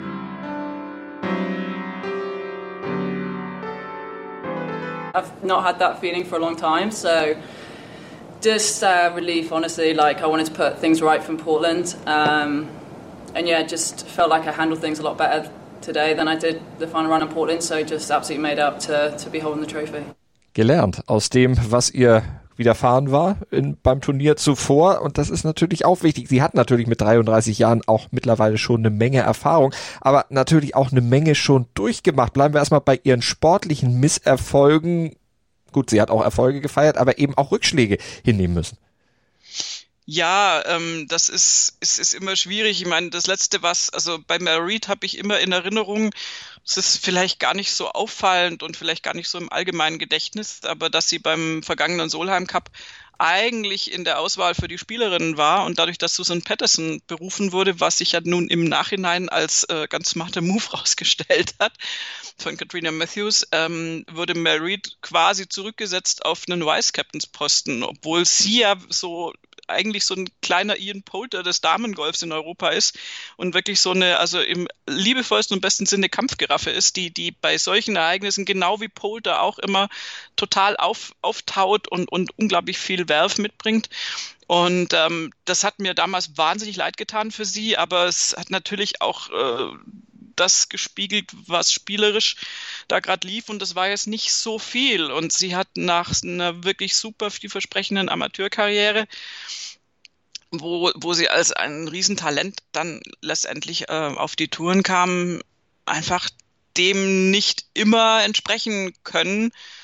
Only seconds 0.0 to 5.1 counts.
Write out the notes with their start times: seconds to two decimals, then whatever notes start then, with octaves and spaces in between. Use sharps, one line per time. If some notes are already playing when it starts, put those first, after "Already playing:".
Already playing: F#2 D3 G3 C4 E4
0.43 D4
1.23 G2 F#3 C4 E4
2.03 G4
2.83 F#2 D3 F#3 B3 G4
3.63 A4
4.43 G2 E3 B3 C5
4.56 B4
4.68 A4
4.82 B4